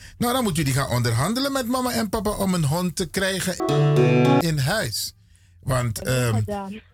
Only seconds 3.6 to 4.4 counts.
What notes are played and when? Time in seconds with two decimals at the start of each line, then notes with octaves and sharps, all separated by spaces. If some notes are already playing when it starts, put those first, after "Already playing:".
Already playing: E4 F#4
3.69 D3
3.96 B2
4.25 C#4